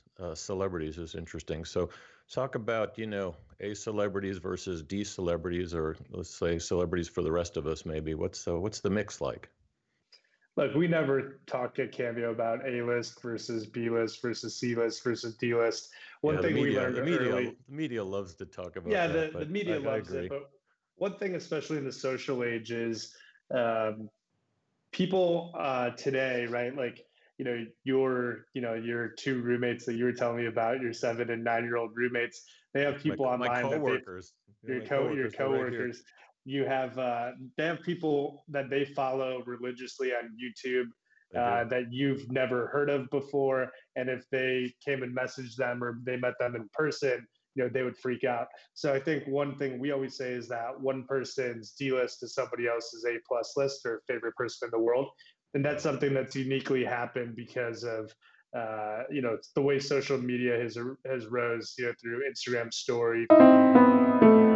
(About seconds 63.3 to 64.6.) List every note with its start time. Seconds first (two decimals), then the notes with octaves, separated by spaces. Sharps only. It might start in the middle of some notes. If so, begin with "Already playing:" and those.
Already playing: D#4 E4
63.40 C4
63.75 B3
64.22 A3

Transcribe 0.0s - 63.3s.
uh, celebrities is interesting. So talk about you know a celebrities versus d celebrities or let's say celebrities for the rest of us maybe. What's uh, what's the mix like Look, we never talk at Cameo about A list versus B list versus C list versus D list. One yeah, thing media, we learned the media, early, the media loves to talk about. Yeah, that, the, the media I, loves I it. But one thing, especially in the social age, is um, people uh, today, right? Like you know, your you know your two roommates that you were telling me about, your seven and nine year old roommates. They have people my, online. My coworkers. That they, your co your coworkers. You have uh, they have people that they follow religiously on YouTube uh, that you've never heard of before, and if they came and messaged them or they met them in person, you know they would freak out. So I think one thing we always say is that one person's D list is somebody else's A plus list or favorite person in the world, and that's something that's uniquely happened because of uh, you know the way social media has has rose you know through Instagram story,